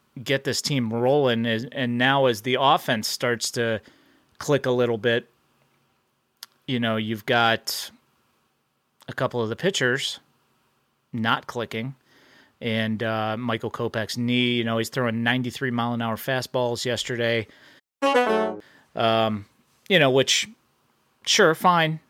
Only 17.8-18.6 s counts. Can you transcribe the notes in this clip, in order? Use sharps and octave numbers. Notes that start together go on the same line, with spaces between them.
C#4
B3
G#2 F#3 A3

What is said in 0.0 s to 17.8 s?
get this team rolling. And now, as the offense starts to click a little bit, you know, you've got a couple of the pitchers not clicking. And uh, Michael Kopech's knee, you know, he's throwing 93 mile an hour fastballs yesterday.